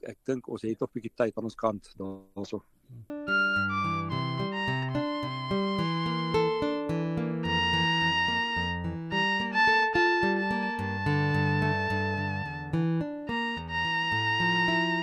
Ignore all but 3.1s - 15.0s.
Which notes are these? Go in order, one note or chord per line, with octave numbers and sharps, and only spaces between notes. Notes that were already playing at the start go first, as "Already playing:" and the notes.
Already playing: D4
G3 F6
G2
D6
E3
C3 C6
G3
A#5
C3
D4 C6
C3
G3
E3
A#3
A4
D4
E3
A#3
F2 A#5
E3
F2
A#3
F2
E3
G3 A#5
A#3
A5
A4
F4 A5
G3
A5
A#3
G2 A5
D3
G2
A3
G2
D3
E2
E3
D4
A#3 A#5
E2
A#5
E3
A2
F3
E4